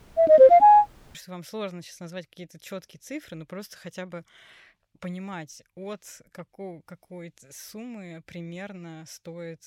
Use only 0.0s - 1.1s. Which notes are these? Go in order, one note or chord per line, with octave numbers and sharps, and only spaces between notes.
E5
D#5
C5
F5
G#5